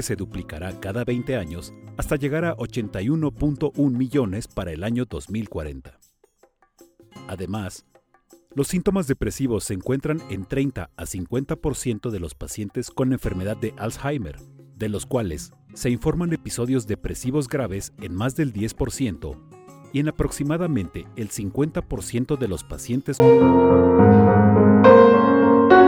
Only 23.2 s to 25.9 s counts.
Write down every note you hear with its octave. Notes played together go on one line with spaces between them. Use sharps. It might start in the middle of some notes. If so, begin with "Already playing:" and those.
Already playing: C3 A#4
F2
F2
G#2
G#2
G#3
A#3 C5
C#4
A#3
C#4 F#4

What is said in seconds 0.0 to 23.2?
se duplicará cada 20 años hasta llegar a 81.1 millones para el año 2040. Además, los síntomas depresivos se encuentran en 30 a 50% de los pacientes con enfermedad de Alzheimer, de los cuales se informan episodios depresivos graves en más del 10% y en aproximadamente el 50% de los pacientes